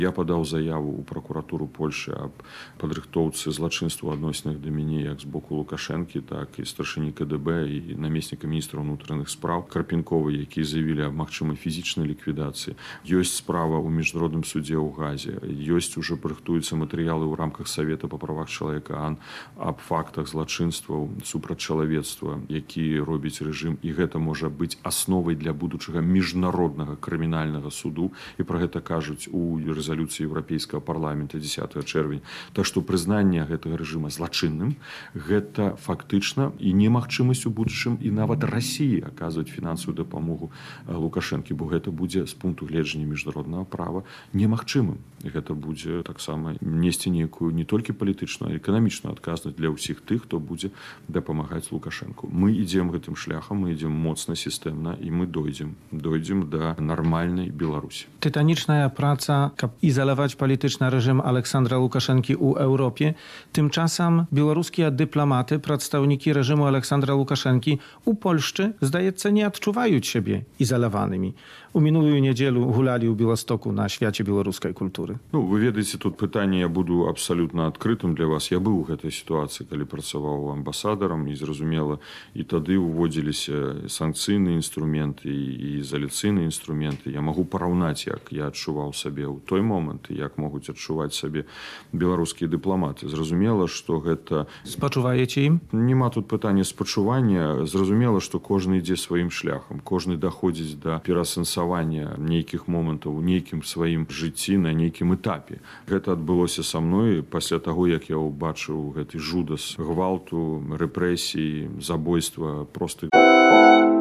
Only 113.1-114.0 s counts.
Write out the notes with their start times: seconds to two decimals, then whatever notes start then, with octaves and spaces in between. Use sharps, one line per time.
113.13 C4 E4 G4 B4 F#5
113.50 A3 C4 E4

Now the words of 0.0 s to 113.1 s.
Я падаў заяву у прокуратуру польши аб падрыхтоўцы злачынству адносных да мяне як з боку лукашэнкі так і старшыні КДБ і намесніка міністра ўнутраных справ карпінковы які заявілі аб магчымай фізічнай ліквідацыі. Ёсць справа ў міжнародным суддзе ў газе. Ёсць уже рыхтуюцца матэрыялы ў рамках савета па правах чалавека ан аб фактах злачынстваў супрацьчалавецтва які робіць рэжым. І гэта можа быць асновай для будучага міжнароднага крымінальнага суду. І пра гэта кажуць у рэзалюцыі еўрапейскага парламента 10 чэрвень так што прызнанне гэтага рэжыма злачынным гэта фактычна і немагчымасць у будучым і нават рассіі аказваць фінансавую дапамогу лукашэнкі бо гэта будзе з пункту гледжання міжнароднага права немагчымым. Гэта будзе таксама несці нейкую не толькі палітычную эканамічную адказнасць для ўсіх тых хто будзе дапамагаць лукашэнку. Мы ідзем гэтым шляхам мы ідзем моцна сістэмна і мы дойдзем дойдзем да нармальнай беларусі. Tytaniczna praca, kab izolować polityczny reżim Aleksandra Łukaszenki u Europie. Tymczasem białoruskie dyplomaty, przedstawniki reżimu Aleksandra Łukaszenki u Polszczy, zdaje się, nie odczuwają siebie izolowanymi. U minulą niedzielu hulali u Białostoku na świecie białoruskiej kultury. Ну, вы ведаеце тут пытанне я буду абсалютна адкрытым для вас я быў у гэтай сітуацыі калі працаваў амбасадарам і зразумела і тады уводзіліся санкцыйныя інструменты і ізаляцыйныя інструменты я магу параўнаць як я адчуваў сабе ў той момант як могуць адчуваць сабе беларускія дыпламаты зразумела што гэта спачуваеце ім няма тут пытання спачування зразумела што кожны ідзе сваім шляхам кожны даходзіць да пераасэнсавання нейкіх момантаў у нейкім сваім жыцці на нейкім этапе. Гэта адбылося са мной пасля таго як я ўбачыў гэты жудас гвалту рэпрэсіі забойства простых